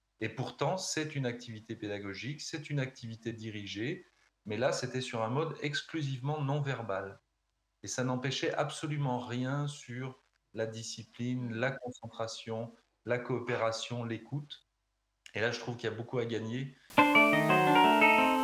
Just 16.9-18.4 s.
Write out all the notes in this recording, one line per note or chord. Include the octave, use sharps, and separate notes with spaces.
D4 C5
A3 D5
D#3 D#5
F#3 C5
D4
A#4
A3
D#4 A4
C4